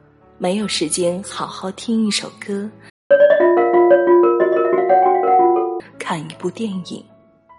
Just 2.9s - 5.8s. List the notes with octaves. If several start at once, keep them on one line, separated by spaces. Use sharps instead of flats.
C#5
D5
D#5
F4 E5
A#4 F5
F4 F5
C#5
F4
A#4
F#4 D#5
A#4 D#5
E5
F#4
F5
C#5 F#5
F#4 G5
F5
A#4 F#5
F4
A4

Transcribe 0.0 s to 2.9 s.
没有时间好好听一首歌、